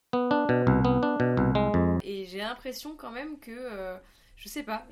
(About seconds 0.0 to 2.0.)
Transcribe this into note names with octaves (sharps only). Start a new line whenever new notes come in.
B3
D4
B2
C2
B3
D4
B2
C2
G#3
F2